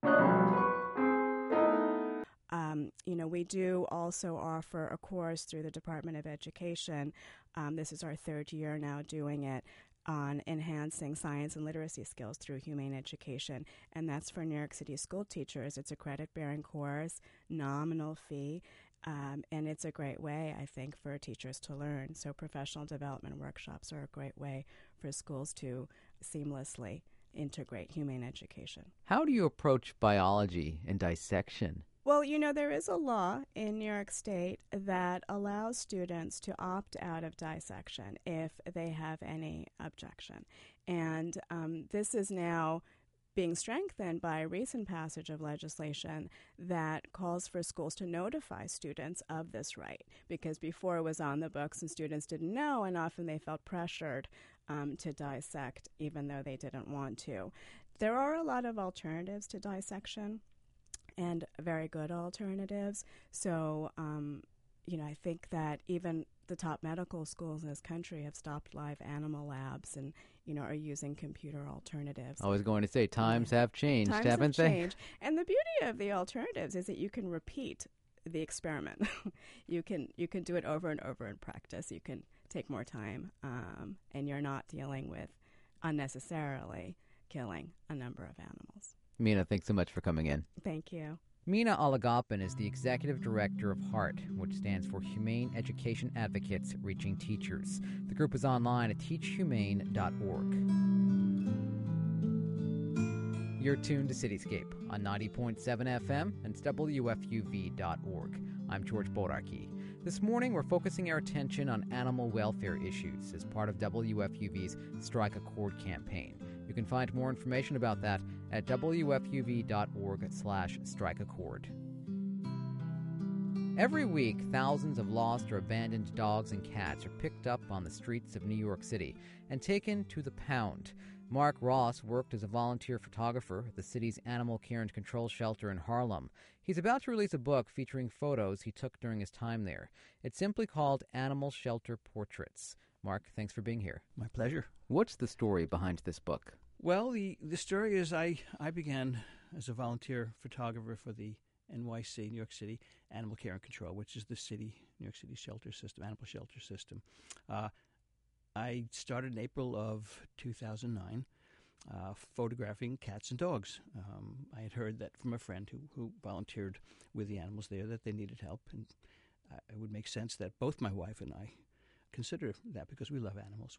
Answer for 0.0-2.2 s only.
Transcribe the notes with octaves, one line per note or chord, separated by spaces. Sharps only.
A#2 D4 C#5 D#5 F#6
B1 F2 B2 F#3 G3
B4 C#6
C4 G#4
A3 B3 D#4 E4 A#4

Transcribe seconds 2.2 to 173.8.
Um, you know, we do also offer a course through the Department of Education. Um, this is our third year now doing it on enhancing science and literacy skills through humane education, and that's for New York City school teachers. It's a credit bearing course, nominal fee, um, and it's a great way, I think, for teachers to learn. So, professional development workshops are a great way for schools to seamlessly integrate humane education. How do you approach biology and dissection? Well, you know, there is a law in New York State that allows students to opt out of dissection if they have any objection. And um, this is now being strengthened by a recent passage of legislation that calls for schools to notify students of this right because before it was on the books and students didn't know and often they felt pressured um, to dissect even though they didn't want to. There are a lot of alternatives to dissection and very good alternatives. So, um, you know, I think that even the top medical schools in this country have stopped live animal labs and, you know, are using computer alternatives. I was going to say times have changed, times haven't have they? Changed. And the beauty of the alternatives is that you can repeat the experiment. you can you can do it over and over in practice. You can take more time, um, and you're not dealing with unnecessarily killing a number of animals. Mina, thanks so much for coming in. Thank you. Mina Alagappan is the executive director of HEART, which stands for Humane Education Advocates Reaching Teachers. The group is online at teachhumane.org. You're tuned to Cityscape on 90.7 FM and WFUV.org. I'm George Bodarky. This morning, we're focusing our attention on animal welfare issues as part of WFUV's Strike a Chord campaign. You can find more information about that at wfuv.org slash strikeachord. Every week, thousands of lost or abandoned dogs and cats are picked up on the streets of New York City and taken to the pound. Mark Ross worked as a volunteer photographer at the city's animal care and control shelter in Harlem. He's about to release a book featuring photos he took during his time there. It's simply called Animal Shelter Portraits. Mark, thanks for being here. My pleasure. What's the story behind this book? Well, the, the story is I, I began as a volunteer photographer for the NYC, New York City Animal Care and Control, which is the city, New York City shelter system, animal shelter system. Uh, I started in April of 2009. Uh, photographing cats and dogs. Um, I had heard that from a friend who, who volunteered with the animals there that they needed help, and uh, it would make sense that both my wife and I consider that because we love animals.